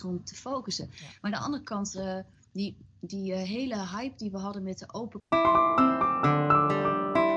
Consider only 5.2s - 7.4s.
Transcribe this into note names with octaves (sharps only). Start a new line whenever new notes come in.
E4 D6
C6
D6
C4 E6
D6
D3 E6
E6
D6
G3
D6
E4 C6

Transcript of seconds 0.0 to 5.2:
om te focussen. Maar aan de andere kant, uh, die, die uh, hele hype die we hadden met de open